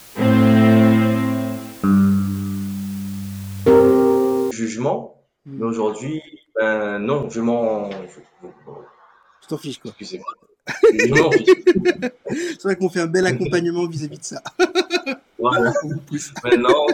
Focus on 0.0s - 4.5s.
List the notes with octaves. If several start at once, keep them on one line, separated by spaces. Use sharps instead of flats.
A2 C4
G2
C4 G4 A#4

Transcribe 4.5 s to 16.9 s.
jugement, hmm. mais aujourd'hui ben non, je m'en. Je t'en fiche quoi. Excusez-moi. C'est vrai qu'on fait un bel accompagnement vis-à-vis de ça. Voilà. Maintenant,